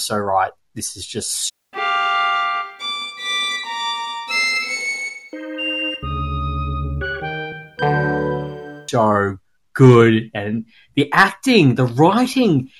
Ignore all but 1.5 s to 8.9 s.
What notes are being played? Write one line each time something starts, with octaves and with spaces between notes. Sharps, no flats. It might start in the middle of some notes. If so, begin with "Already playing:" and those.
G4 F5
D6
D6 B6
A#5 D6
E6 C7
C#7
D#4 C5
F7
D2 C#3 D#6
G4 C#5 F#6
D#3 G5
D2 D3 F#3 B4 G6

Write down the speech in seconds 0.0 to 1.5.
so right. This is just